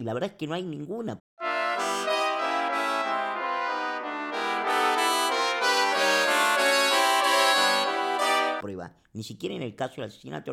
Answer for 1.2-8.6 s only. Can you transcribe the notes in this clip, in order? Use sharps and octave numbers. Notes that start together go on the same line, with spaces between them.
A#3 D4 F4 E5
G3 B3 E4 G4
C4 E4 G4 D#5
A#3 C#4 E4 G4 E5
A3 C#4 E4 G4 E5
G#3 C4 E4 G4
C4 F4 B4
B3 D#4 G4
A3 D4 F#4
G#3 B3 E4 G4 A#4
B3 D#4 G4 A4
B3 E4 G4
C4 F4 A#4
A3 D4 G4 B4
G3 A#3 D#4 G4 C#5
A3 D4 F4
A3 C#4 F#4 C#5
C4 E4 G4
C4 E4 G4 C#5
G3 B3 D4
B3 E4 G4
B3 D#4 G4 D5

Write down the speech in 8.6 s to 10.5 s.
prueba. Ni siquiera en el caso del asesinato